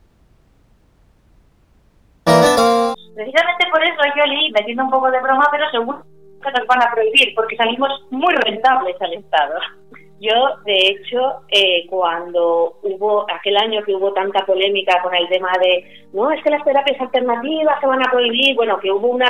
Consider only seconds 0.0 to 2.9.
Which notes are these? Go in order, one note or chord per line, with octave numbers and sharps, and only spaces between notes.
E3 A#3 A#4 D5
B3 D4 E5
A#3 C4 F5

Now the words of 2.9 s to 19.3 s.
precisamente por eso yo leí, metiendo un poco de broma, pero seguro que nos van a prohibir, porque salimos muy rentables al Estado. Yo, de hecho, eh, cuando hubo aquel año que hubo tanta polémica con el tema de, no, es que las terapias alternativas se van a prohibir, bueno, que hubo una